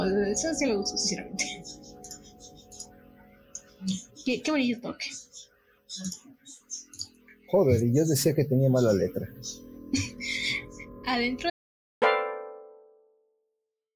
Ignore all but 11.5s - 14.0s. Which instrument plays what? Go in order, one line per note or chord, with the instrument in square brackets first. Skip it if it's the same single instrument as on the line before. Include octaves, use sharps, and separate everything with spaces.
[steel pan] A4 B4 C5 D5 F5 G5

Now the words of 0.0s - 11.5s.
Eso sí me gustó, sinceramente. Qué, qué bonito toque. Joder, y yo decía que tenía mala letra. Adentro